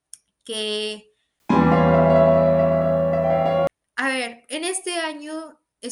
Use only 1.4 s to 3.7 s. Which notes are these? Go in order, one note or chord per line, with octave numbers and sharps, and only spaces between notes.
E2 E3 G3 G#5 C6
C#5 F5
E5
C#5
E5
C#5
E5
C#5
E5
G5
C#5 F5
C#5 F5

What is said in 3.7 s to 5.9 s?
a ver, en este año